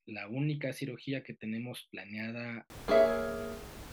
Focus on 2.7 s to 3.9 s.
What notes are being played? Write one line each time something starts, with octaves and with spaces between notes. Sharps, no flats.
A#3 G#4 C#5 E5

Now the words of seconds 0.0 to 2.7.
la única cirugía que tenemos planeada